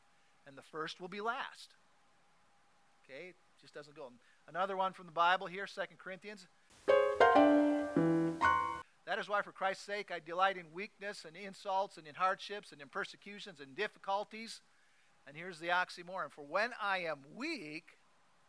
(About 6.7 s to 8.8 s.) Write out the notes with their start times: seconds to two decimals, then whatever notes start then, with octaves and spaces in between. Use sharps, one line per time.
6.88 G#4 C5 C#5
7.20 A#4 F5 F#5 C6 G6
7.35 D4 D5 E5 G5
7.96 E3
8.41 A#5 C6 C#6 F#6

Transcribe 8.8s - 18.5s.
That is why, for Christ's sake, I delight in weakness and insults and in hardships and in persecutions and difficulties. And here's the oxymoron For when I am weak,